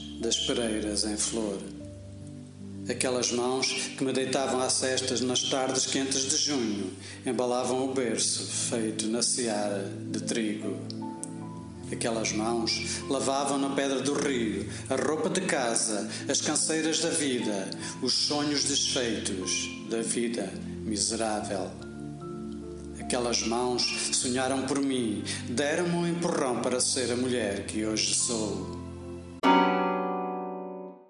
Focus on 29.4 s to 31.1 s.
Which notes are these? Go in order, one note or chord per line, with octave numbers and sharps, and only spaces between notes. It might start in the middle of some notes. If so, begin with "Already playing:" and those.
F#3 B3 C#4 D4 G4 D5